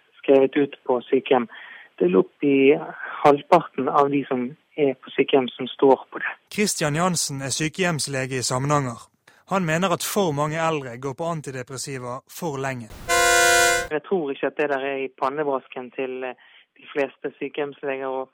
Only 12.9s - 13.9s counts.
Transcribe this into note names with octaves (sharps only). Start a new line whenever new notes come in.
F4 B4 C5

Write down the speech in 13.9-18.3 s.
Jeg tror ikke at det der er i pannebrasken til eh, de fleste sykehjemsleger og